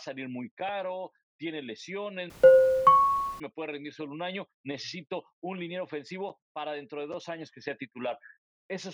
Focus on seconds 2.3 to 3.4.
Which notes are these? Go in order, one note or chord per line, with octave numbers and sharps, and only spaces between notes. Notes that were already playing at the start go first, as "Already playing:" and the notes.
C5
C#6